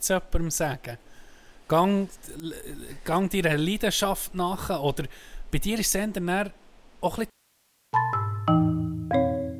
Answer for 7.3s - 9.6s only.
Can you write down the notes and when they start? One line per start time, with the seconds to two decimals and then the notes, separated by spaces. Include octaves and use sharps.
7.93 B2 A5 B5 C6 A6
8.13 G#2 E6
8.48 E2 A2 E3 D#4 G5
9.11 F2 B2 C4 C#5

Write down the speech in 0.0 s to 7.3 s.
jetzt jemandem sagen? Gang, gang deiner Leidenschaft nach oder bei dir war es eher auch ein